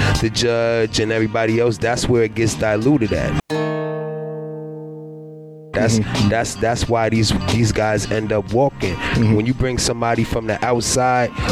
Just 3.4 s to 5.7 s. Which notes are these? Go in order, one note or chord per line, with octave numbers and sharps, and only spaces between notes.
D#3 A3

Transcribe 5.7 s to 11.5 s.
That's mm-hmm. that's that's why these these guys end up walking. Mm-hmm. When you bring somebody from the outside